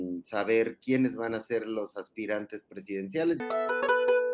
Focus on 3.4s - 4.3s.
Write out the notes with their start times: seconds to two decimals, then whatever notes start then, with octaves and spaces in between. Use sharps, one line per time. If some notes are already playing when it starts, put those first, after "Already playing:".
Already playing: B3 A4
3.50 E5
3.69 B4
3.83 C#5
3.89 B4
4.08 B4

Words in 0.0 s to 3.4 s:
saber quiénes van a ser los aspirantes presidenciales.